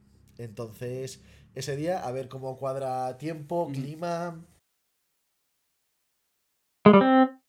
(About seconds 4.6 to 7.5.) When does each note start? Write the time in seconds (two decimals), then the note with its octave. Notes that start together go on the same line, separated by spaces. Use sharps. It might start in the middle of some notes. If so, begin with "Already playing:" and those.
6.86 G#3
6.93 G3
7.01 C4